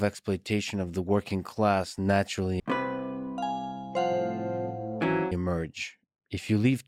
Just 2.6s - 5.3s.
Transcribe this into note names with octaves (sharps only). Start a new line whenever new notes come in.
C2 C3 B4
F5 G#5
F3 C5 F5 F#5
A2
G#1 E3 F#3 C#4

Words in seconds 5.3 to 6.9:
emerge? If you leave